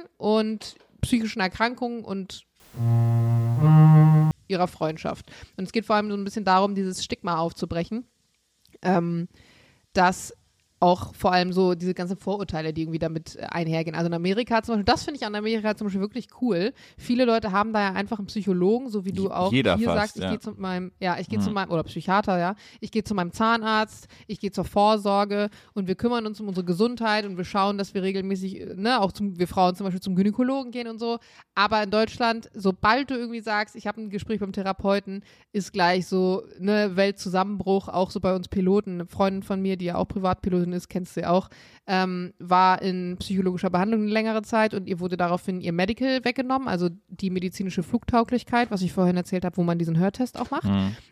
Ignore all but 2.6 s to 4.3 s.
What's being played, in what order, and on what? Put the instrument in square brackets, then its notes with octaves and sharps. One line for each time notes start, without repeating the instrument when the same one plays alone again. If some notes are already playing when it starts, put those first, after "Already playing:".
[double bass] A#2
D#3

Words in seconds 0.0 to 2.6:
und psychischen Erkrankungen und